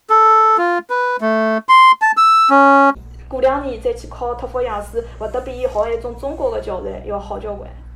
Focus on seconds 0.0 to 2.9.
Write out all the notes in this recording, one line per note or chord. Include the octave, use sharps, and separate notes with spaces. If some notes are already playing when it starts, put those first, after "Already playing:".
A4
F4
B4
A3
C6
A5
E6
C#4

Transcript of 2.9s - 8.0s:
过两年再去考托福雅思，勿得比伊学一种中国个教材要好交关。